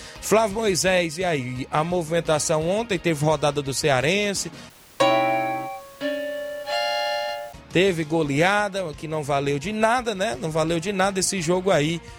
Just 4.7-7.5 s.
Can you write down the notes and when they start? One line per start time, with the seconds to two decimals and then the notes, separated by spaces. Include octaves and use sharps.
5.00 C3 D#4 E4 C#5 G5
6.01 C#4 D5
6.66 D5 F5 G#5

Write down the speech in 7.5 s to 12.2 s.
teve goleada, que não valeu de nada, né? Não valeu de nada esse jogo aí